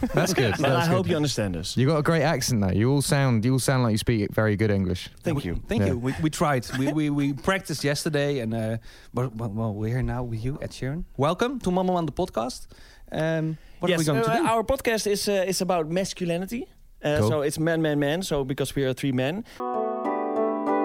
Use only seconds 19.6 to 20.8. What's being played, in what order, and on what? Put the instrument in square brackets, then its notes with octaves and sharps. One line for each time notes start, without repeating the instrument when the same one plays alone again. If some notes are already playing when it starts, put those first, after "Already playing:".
Already playing: [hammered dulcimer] B3 F#4
A3
D4 G4 B4
A3
D4 G4 B4